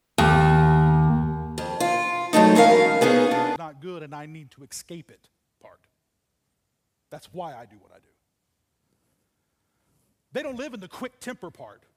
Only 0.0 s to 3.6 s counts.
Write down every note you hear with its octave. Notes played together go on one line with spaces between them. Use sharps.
D#2
F2
F4
F#3 G#3 A3 D#4
E3 C#4 A#4 F5
B3 C#4 D#4 G#4
D4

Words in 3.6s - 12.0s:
not good and I need to escape it part. That's why I do what I do. They don't live in the quick temper part.